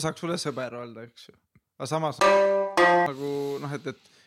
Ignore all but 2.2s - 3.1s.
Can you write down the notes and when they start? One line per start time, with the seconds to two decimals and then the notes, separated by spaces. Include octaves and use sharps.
2.21 G3
2.77 F3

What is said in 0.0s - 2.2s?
ma saaks sulle sõber öelda, eks ju. aga samas